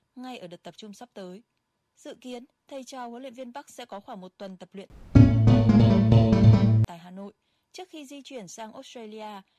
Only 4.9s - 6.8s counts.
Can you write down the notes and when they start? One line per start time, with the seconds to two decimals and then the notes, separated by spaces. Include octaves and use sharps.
5.15 A2 B3 C#4
5.47 A2 A3 B3
5.69 G#3 A#3
5.79 A2
5.90 G3 A3
6.11 A2
6.32 G3 A3
6.43 A2
6.53 G3 A3